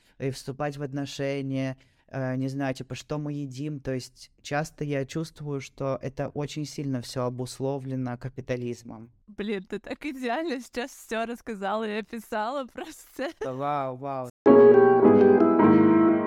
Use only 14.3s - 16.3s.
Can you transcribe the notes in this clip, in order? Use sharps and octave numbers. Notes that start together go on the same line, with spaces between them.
B2 A#3 C#4 E4 G#4
G4
G#2 G3 B3 E4 G#4
G4
E4
G#2 D#3 A#3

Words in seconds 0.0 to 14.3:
и вступать в отношения, не знаю, типа, что мы едим. То есть часто я чувствую, что это очень сильно все обусловлено капитализмом. Блин, ты так идеально сейчас все рассказала и описала просто. Да, Вау, вау.